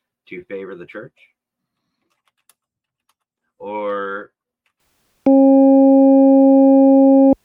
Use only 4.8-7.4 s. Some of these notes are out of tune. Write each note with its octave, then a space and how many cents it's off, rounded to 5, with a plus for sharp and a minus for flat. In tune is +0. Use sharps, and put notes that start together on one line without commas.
C#4 -40